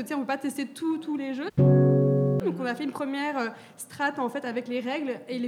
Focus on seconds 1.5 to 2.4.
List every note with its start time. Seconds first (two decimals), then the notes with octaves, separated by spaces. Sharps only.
1.58 C#3 F#3 B3 F#4 C#5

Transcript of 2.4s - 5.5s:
Donc on a fait une première euh, strate en fait avec les règles et les